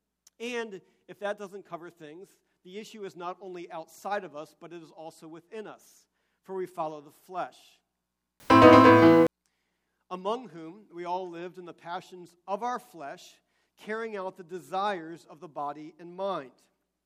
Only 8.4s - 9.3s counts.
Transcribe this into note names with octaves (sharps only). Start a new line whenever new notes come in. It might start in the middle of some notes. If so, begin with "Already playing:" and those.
A2 C4
B3 D#4
A2
C4
A2 B3
E3